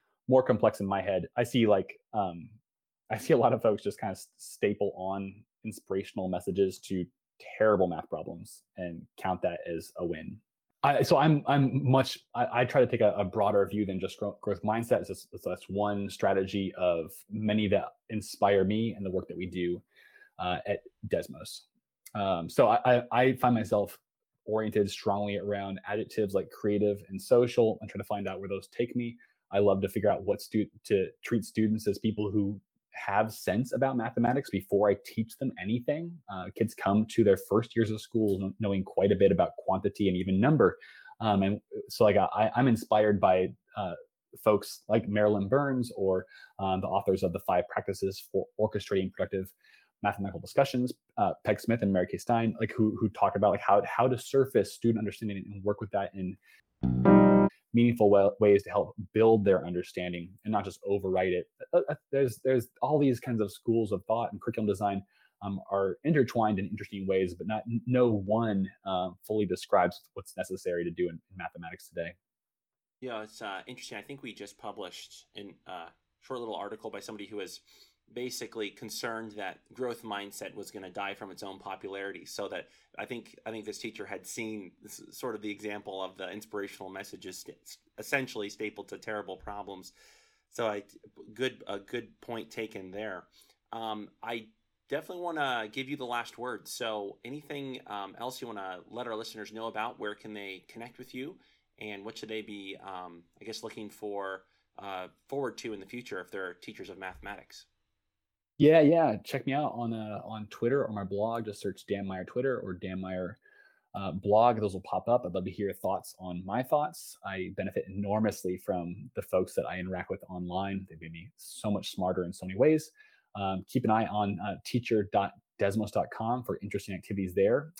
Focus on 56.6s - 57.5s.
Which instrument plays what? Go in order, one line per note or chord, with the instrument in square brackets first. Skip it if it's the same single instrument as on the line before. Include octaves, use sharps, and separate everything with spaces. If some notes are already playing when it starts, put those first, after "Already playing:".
[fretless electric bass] B1
[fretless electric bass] B1 F3 [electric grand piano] G3 D#4